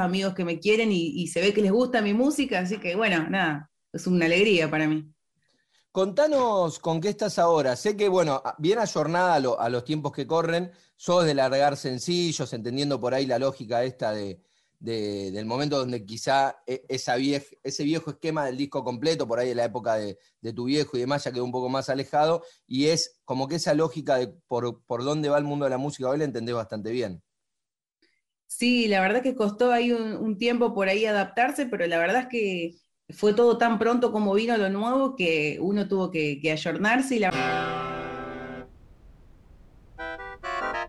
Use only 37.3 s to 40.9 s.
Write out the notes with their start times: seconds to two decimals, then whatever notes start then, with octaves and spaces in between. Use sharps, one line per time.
37.31 E2 C3 E3
39.99 E4 B4 G5
40.18 G4 B4
40.43 F4 F#4 C#5 E5 D6 F#6
40.61 A3 C4 D#4 G4 B4 F6
40.73 F4 A#4 D#5 E5 G#5 A#5